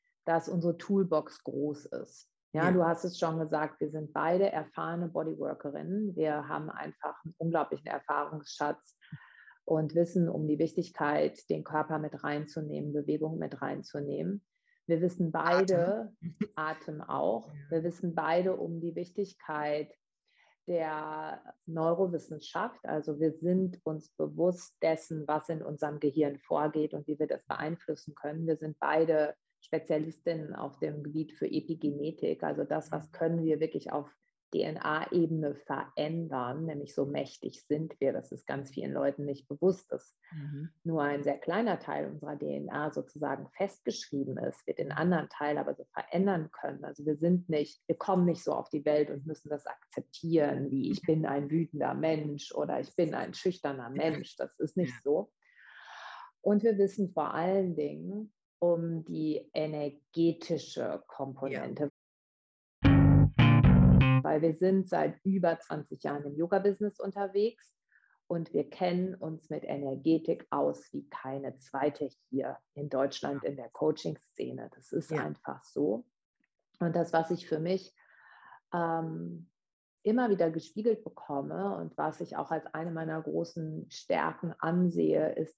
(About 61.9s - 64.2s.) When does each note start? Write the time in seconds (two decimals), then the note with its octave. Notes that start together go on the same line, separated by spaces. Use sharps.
62.84 G1 F2 C#4
63.39 A#2 D3
63.63 F#1 B1
64.00 C3